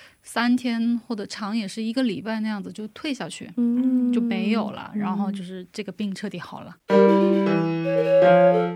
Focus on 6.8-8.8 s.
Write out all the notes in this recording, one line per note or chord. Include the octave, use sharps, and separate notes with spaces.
G3 A#4
E4
F4
E4
E3
C#5
A#4
C#5
F3
A4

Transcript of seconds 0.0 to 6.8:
三天或者长也是一个礼拜那样子就退下去，就没有了。然后就是这个病彻底好了。